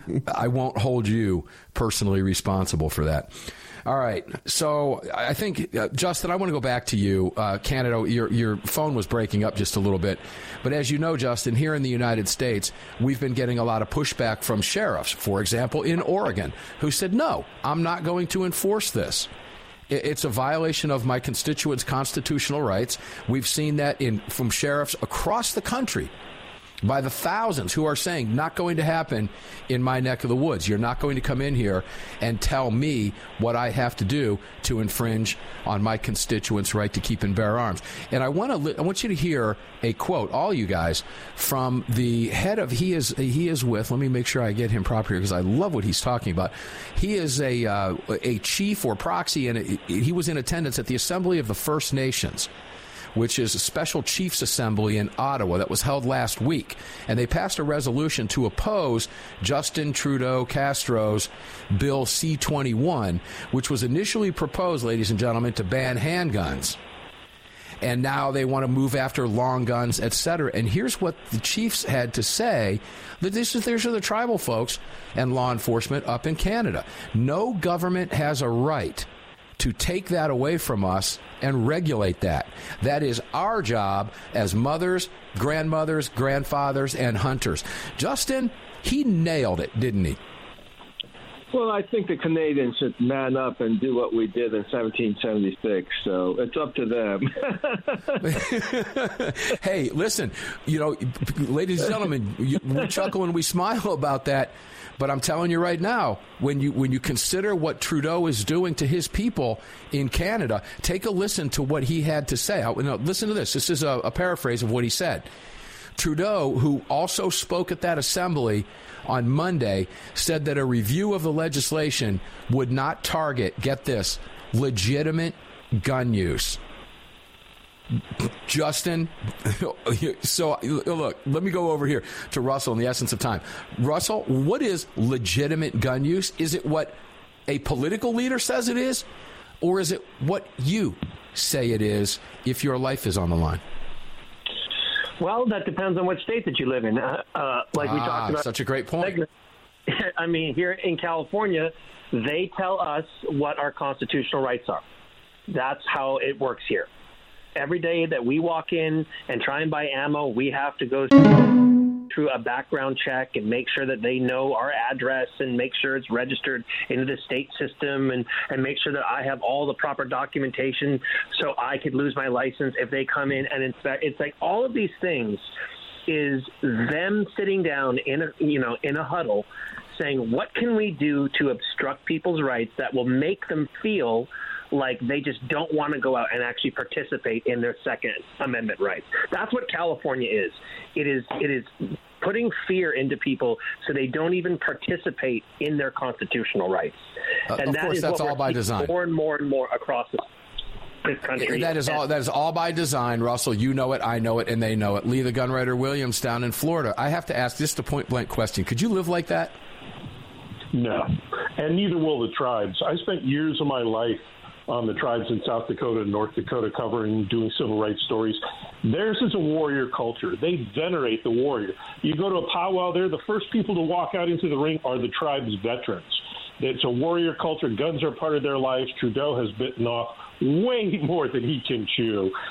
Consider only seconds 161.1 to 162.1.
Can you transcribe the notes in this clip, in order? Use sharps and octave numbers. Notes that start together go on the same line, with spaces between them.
C#4
D#3
G#3
D3
B3